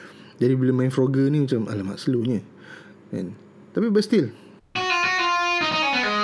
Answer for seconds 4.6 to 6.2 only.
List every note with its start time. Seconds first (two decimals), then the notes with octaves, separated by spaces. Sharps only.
4.76 F#4
4.90 F4
5.04 F#4
5.18 F4
5.61 D#4
5.72 D#4
5.82 C#4
5.93 B3
6.03 G#3